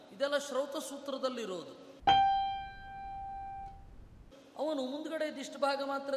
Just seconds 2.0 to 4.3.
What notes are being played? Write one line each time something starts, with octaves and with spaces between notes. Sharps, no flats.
G5 G7